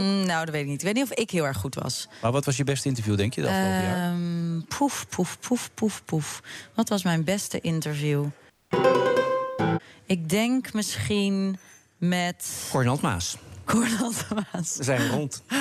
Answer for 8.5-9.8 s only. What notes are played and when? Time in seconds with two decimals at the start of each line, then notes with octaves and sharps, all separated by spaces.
8.73 C3 F#3 B4
8.84 C5
8.95 B4
9.06 C5
9.16 C5
9.59 A2 E3 G3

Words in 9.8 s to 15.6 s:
Ik denk misschien met Cornald Maas. Cornel de Maas. We zijn rond.